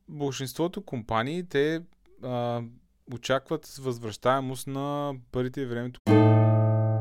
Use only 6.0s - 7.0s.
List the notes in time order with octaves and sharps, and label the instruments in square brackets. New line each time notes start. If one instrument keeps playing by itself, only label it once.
[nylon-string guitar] A2 D#4 A4